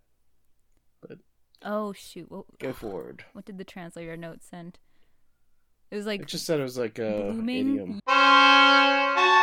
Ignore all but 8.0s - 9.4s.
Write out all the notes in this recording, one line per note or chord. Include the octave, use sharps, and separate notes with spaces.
C#4 C5
F#4 A5